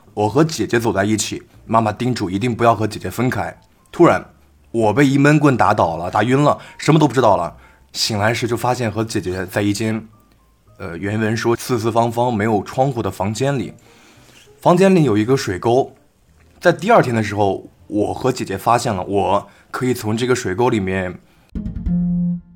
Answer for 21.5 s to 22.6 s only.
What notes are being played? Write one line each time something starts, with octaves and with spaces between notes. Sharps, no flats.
G#3
D#3
F3
F3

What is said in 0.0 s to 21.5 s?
我和姐姐走在一起，妈妈叮嘱一定不要和姐姐分开。突然，我被一闷棍打倒了，打晕了，什么都不知道了。醒来时就发现和姐姐在一间，呃，原文说四四方方没有窗户的房间里，房间里有一个水沟。在第二天的时候，我和姐姐发现了，我可以从这个水沟里面